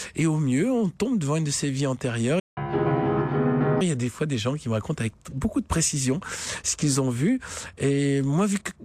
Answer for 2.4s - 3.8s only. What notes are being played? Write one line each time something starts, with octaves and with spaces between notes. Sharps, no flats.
C#2
C3 E3 G#3
C#2
C3 E3 G#3
D2
C3 D#3 G#3 B3
D2
C3 D#3 G#3 B3